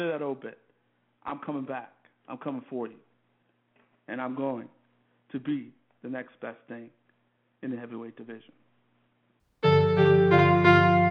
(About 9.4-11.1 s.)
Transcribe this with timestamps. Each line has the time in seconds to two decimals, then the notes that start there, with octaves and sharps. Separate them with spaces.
9.63 G2 D3 F3 A4
9.97 G2 D3 F3 G4
10.30 G2 D3 F3 F4
10.64 G2 D3 F3 F4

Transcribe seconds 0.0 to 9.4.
of that obit. I'm coming back. I'm coming for you. and I'm going to be the next best thing in the heavyweight division.